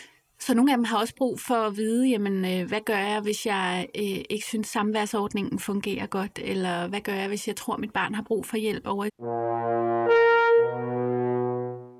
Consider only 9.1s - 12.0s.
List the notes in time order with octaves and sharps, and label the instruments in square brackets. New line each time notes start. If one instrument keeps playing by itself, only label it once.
[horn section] A#2
A#4
B2